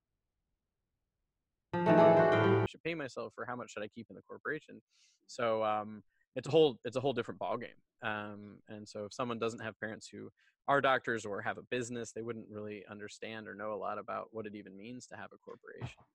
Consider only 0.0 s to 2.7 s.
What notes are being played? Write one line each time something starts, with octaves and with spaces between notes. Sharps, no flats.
F3
D#3 E3 A3
G#4 A4 D5
F#4 C5
A2 F5 G5
G3